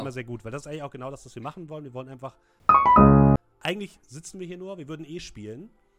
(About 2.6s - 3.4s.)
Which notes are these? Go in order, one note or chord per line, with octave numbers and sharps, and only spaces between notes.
D#6
C#6
B5
C#2 C#3 G#3 D#6